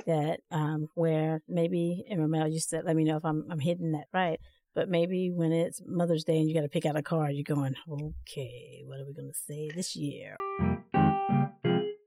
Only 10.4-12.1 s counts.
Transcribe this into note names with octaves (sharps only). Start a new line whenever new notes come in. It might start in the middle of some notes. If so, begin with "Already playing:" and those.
Already playing: G4
F2 C3 G3 A#3
F2 D#3 G#3 C4 G4
C#3 G3 A#3
C3 F3 G#3 C4 G#4